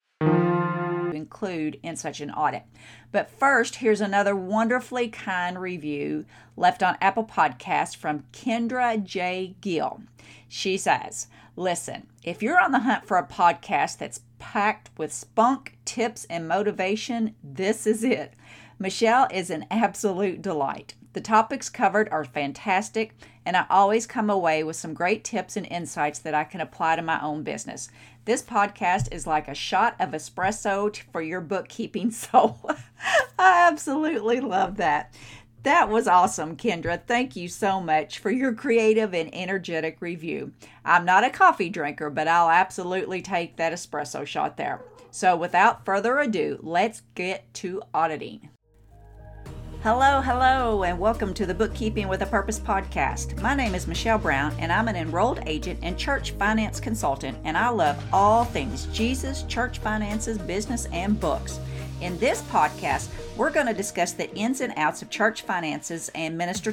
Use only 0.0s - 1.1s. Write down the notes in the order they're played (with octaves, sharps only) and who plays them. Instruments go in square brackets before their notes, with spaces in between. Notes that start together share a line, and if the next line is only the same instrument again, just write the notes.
[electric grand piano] D#3
[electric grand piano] F3 [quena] F4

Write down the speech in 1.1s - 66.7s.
include in such an audit. But first, here's another wonderfully kind review left on Apple Podcasts from Kendra J. Gill. She says, Listen, if you're on the hunt for a podcast that's packed with spunk, tips, and motivation, this is it. Michelle is an absolute delight. The topics covered are fantastic, and I always come away with some great tips and insights that I can apply to my own business. This podcast is like a shot of espresso for your bookkeeping soul. I absolutely love that. That was awesome, Kendra. Thank you so much for your creative and energetic review. I'm not a coffee drinker, but I'll absolutely take that espresso shot there. So, without further ado, let's get to auditing. Hello, hello, and welcome to the Bookkeeping with a Purpose podcast. My name is Michelle Brown, and I'm an enrolled agent and church finance consultant, and I love all things Jesus, church finances, business, and books. In this podcast, we're going to discuss the ins and outs of church finances and minister